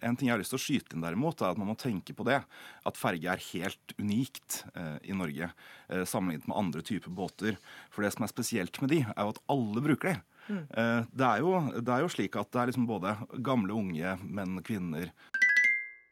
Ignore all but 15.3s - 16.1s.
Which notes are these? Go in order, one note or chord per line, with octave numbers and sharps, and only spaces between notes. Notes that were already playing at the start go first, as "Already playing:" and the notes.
G6
B6
G#6
B6
C7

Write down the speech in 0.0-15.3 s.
En ting jeg har lyst til å skyte inn derimot, er at man må tenke på det. At ferge er helt unikt eh, i Norge eh, sammenlignet med andre typer båter. For det som er spesielt med de, er jo at alle bruker de. Mm. Det, er jo, det, er jo, slik at det er liksom både gamle, unge, menn, kvinner,